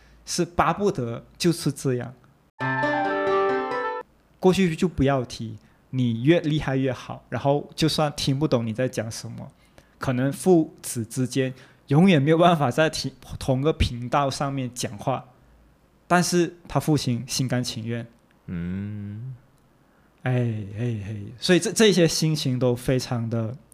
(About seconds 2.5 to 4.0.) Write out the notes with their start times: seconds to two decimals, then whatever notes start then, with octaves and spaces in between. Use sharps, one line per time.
2.60 C3 A5
2.77 A5
2.83 D4
2.94 G5
3.05 G3
3.10 A4
3.27 G4
3.49 C4
3.71 B4
3.84 A4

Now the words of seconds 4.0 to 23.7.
过去就不要提，你越厉害越好，然后就算听不懂你在讲什么，可能父子之间永远没有办法在同同个频道上面讲话，但是他父亲心甘情愿，嗯。哎哎哎，所以这这些心情都非常的